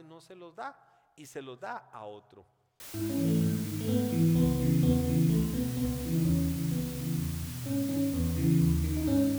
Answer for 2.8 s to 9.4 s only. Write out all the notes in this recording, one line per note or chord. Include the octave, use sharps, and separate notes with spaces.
G#2 E4
C#4
E3
A3
G#2
D#3
A3
G#2 B3
E3
C#2 B3
C#3 E3
E2 B3
C#3 E3
C#2 A3
B2 B3
C#2 B3
C#3 E3
D#4
E2 C#4
C#3 E3
C#2 B3
C#3 E3
E2
B2
G#2 C#4
D#3 C#4
E2 B3
C#3 E3
D#2
D#3
D#4
G#2 C#4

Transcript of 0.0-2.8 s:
no se los da y se los da a otro.